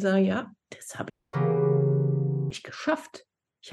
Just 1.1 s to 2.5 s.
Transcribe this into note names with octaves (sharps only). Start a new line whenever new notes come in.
C#3 E3 F#3 A#3 B3 G4